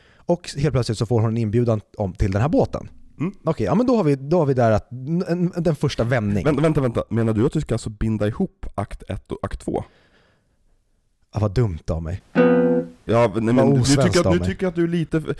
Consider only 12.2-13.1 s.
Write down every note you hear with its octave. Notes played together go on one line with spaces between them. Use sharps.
F2 F3 B3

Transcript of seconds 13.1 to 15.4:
Ja, nej, men du tycker, att, du tycker att du är lite,